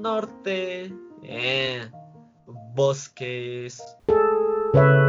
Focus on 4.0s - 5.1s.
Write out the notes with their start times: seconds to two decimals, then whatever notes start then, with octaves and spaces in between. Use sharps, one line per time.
4.09 G#4 A4
4.74 C#3 B4 C#5 E5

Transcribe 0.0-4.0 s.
norte, eh, bosques,